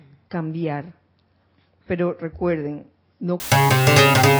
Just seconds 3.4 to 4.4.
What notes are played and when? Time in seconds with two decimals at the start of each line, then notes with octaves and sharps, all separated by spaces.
3.52 C#3
3.71 C3
3.87 D3
3.96 C#3
4.15 C3
4.23 C#3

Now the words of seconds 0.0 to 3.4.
cambiar. Pero recuerden, no